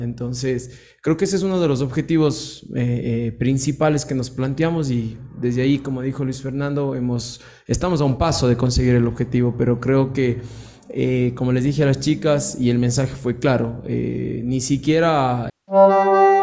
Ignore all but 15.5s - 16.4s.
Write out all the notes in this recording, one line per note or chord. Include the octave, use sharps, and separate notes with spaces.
G3
G4
G4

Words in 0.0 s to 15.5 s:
Entonces, creo que ese es uno de los objetivos eh, principales que nos planteamos y desde ahí, como dijo Luis Fernando, hemos, estamos a un paso de conseguir el objetivo, pero creo que eh, como les dije a las chicas, y el mensaje fue claro, eh, ni siquiera